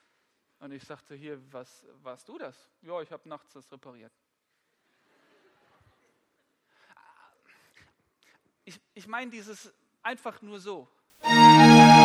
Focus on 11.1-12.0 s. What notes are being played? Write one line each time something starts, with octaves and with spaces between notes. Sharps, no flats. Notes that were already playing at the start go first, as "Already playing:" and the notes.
D#3 A#3 D#4 A#5
G#5